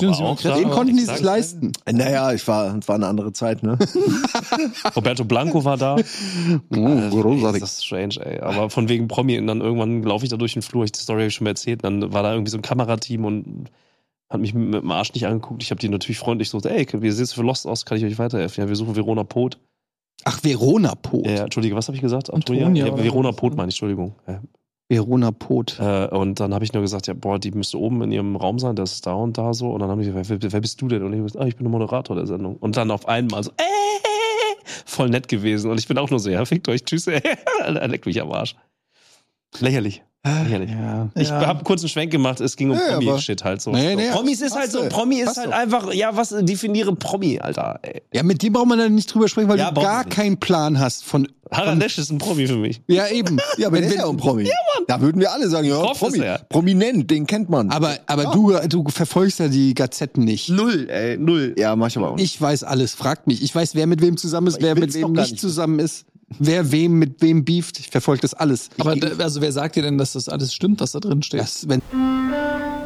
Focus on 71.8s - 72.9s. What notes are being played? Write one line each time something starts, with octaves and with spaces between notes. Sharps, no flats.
C4
D4